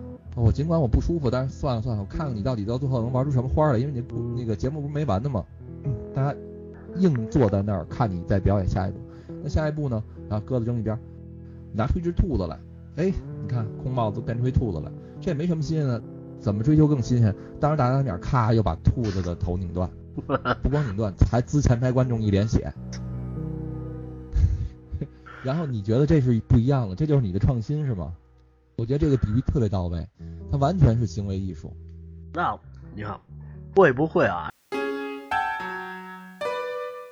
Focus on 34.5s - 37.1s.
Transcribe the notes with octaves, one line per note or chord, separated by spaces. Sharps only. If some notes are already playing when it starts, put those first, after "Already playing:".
C#4 G#4
F#5 G5 A5 E6 G6 G#6
F#3
B4 D5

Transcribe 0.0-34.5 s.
我尽管我不舒服，但是算了算了，我看看你到底到最后能玩出什么花来，因为你那个节目不是没完的吗？大家硬坐在那儿看你再表演下一步。那下一步呢？然后鸽子扔一边，拿出一只兔子来，哎，你看空帽子变出一兔子来，这也没什么新鲜的，怎么追求更新鲜？当着大家的面，咔又把兔子的头拧断。不光拧断， 还滋前排观众一脸血。然后你觉得这是不一样的，这就是你的创新是吗？我觉得这个比喻特别到位，它完全是行为艺术。那你好，会不会啊？